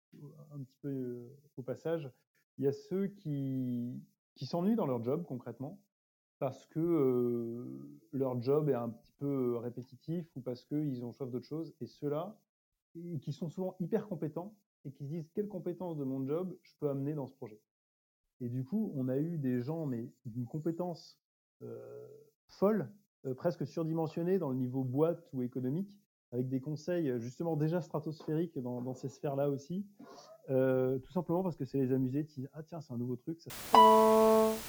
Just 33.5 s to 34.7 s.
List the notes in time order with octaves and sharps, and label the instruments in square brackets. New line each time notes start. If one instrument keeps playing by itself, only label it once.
[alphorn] A3 [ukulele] B5